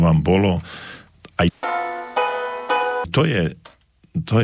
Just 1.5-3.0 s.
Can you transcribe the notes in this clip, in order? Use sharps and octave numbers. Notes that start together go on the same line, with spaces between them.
B2 B3 F4 A4
B2 A3 G#4 B4
B2 B3 G#4 B4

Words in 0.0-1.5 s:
vám bolo. Aj